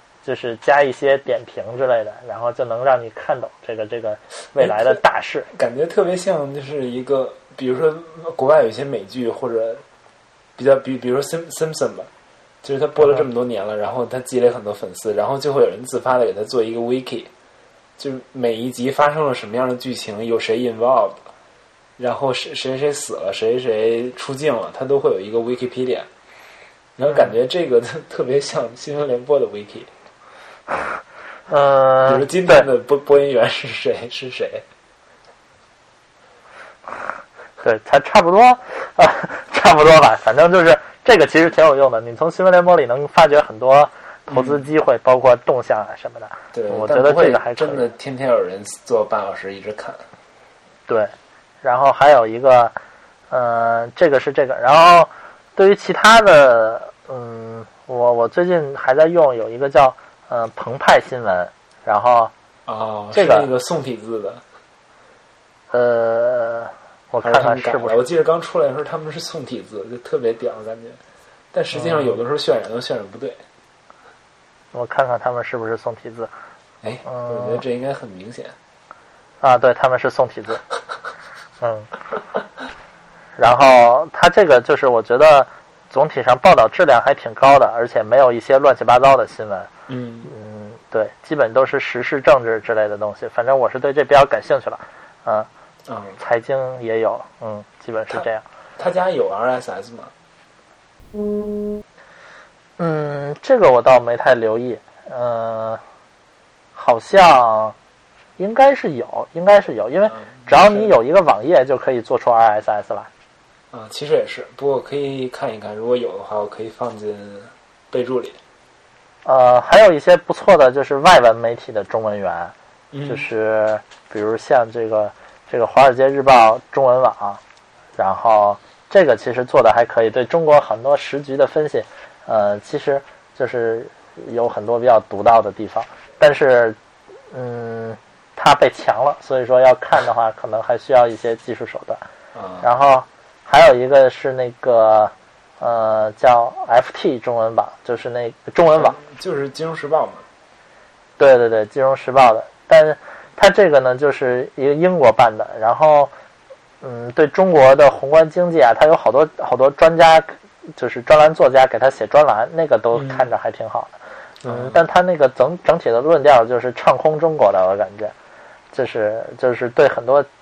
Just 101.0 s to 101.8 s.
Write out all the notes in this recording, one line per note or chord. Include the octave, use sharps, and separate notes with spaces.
G#3
G#3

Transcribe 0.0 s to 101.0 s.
就是加一些点评之类的，然后就能让你看懂这个这个未来的大势。感觉特别像就是一个，比如说国外有一些美剧或者 比较比比如说 Sim Simpson 吧，就是他播了这么多年了，然后他积累很多粉丝，然后就会有人自发的给他做一个 wiki，就是每一集发生了什么样的剧情，有谁 involved，然后谁谁谁死了，谁谁出镜了，他都会有一个 Wikipedia。然后感觉这个特 特别像新闻联播的 wiki，比嗯、如今天的播播音员是谁是谁，对，才差不多啊，差不多吧。反正就是这个其实挺有用的，你从新闻联播里能发掘很多投资机会，包括动向啊什么的。对，我觉得这个还真的天天有人坐半小时一直看。对，然后还有一个，呃，这个是这个，然后对于其他的，嗯，我我最近还在用有一个叫呃澎湃新闻，然后哦，这个是那个宋体字的，呃，我看？看是不是我记得刚出来的时候他们是宋体字，就特别屌感觉。但实际上有的时候渲染都渲染不对。我看看他们是不是宋体字哎，嗯我觉得这应该很明显。啊？对，他们是宋体字，嗯，然后它这个就是我觉得总体上报道质量还挺高的，而且没有一些乱七八糟的新闻。嗯，嗯，对，基本都是时事政治之类的东西。反正我是对这比较感兴趣了，嗯，嗯，财经也有，嗯，基本是这样。他家有 RSS 吗？